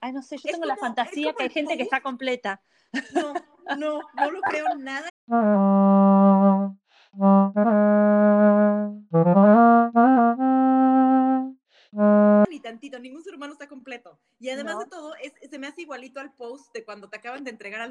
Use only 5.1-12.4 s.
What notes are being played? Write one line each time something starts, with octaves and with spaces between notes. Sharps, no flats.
A#3
G#3
G3
G3
G#3
A#3
G#3
E3
F3
G3
G#3
A#3
A#3
C4
A#3
C4
G#3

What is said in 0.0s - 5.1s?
Ay, no sé, yo tengo la fantasía que hay gente que está completa. No, no, no lo creo nada